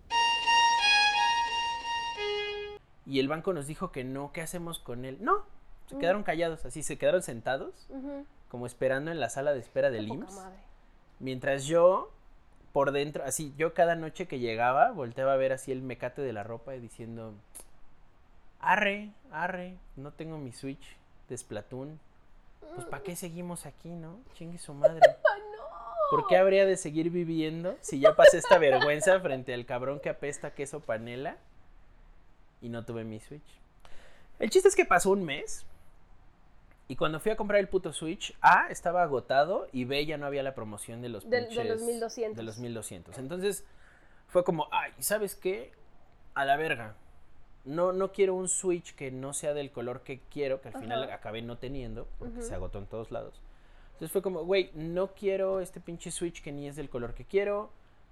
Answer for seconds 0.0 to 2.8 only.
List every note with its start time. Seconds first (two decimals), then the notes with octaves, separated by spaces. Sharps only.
0.11 A#5
0.45 A#5
0.80 G#5
1.15 A#5
1.49 A#5
1.83 A#5
2.18 G#4